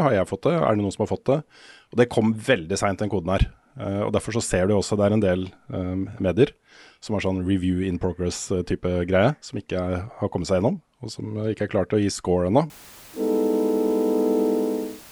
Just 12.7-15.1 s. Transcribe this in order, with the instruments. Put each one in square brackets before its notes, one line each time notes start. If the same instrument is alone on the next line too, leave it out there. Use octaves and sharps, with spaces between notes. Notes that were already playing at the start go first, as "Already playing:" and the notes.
[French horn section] G3 G#3 B3 D#4 E4 A4